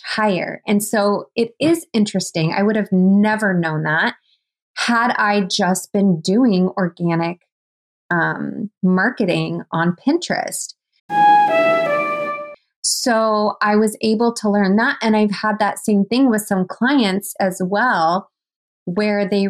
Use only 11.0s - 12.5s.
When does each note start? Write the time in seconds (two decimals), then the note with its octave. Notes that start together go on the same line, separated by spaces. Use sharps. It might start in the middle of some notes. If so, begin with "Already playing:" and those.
11.12 G#5
11.51 E5
11.89 D5